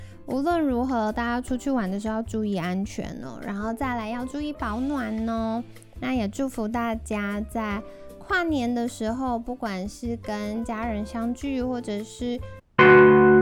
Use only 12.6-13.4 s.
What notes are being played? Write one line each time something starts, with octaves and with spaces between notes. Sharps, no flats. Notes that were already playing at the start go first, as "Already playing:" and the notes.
D2 F#4 B4 C6